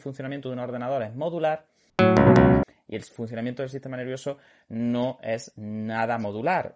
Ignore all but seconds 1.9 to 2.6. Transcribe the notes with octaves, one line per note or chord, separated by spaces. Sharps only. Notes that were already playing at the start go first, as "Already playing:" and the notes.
A2 F#3
C#2
B1 B2
C#2